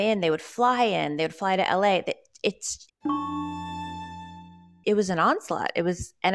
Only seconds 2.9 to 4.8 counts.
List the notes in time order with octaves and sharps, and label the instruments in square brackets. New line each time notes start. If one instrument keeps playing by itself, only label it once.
[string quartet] F2 A5 [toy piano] D4 C#6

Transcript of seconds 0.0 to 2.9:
in, they would fly in, they would fly to LA. It's,